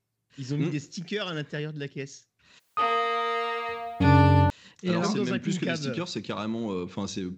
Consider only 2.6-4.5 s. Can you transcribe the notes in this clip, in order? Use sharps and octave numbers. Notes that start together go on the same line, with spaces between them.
A#3 D#6
F#2 C#3 D4